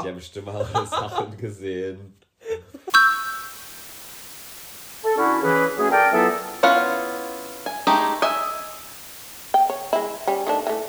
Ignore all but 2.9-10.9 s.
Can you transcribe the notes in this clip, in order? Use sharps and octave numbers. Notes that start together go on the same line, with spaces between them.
C#6 E6 G6
A4
D3 C#4 E4 F#4
C#3 E3 C#4 G#4 B4
F#3 A3 C#4 G#4
A4 A#4 D5 G5
E3 F#3 B3 F4 A4
B3 C#4 E4 F4 F#5
G#5
G#3 A3 D#4 G4 G#4
D#5 E5 G#5
G5
C#5
G#3 E4
G3 C#4
D#3 A3 D4
E3 A3